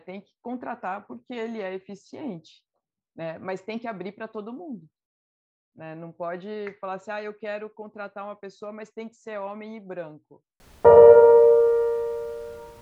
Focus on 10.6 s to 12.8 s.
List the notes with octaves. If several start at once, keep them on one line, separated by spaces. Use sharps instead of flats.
A#4 D5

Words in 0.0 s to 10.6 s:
Tem que contratar porque ele é eficiente, né? mas tem que abrir para todo mundo. Né? Não pode falar assim, ah, eu quero contratar uma pessoa, mas tem que ser homem e branco.